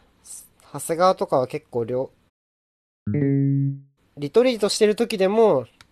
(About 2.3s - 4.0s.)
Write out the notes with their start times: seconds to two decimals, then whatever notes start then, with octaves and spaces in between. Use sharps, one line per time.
3.07 G#2
3.14 D3
3.21 C#3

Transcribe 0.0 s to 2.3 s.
長谷川とかは結構両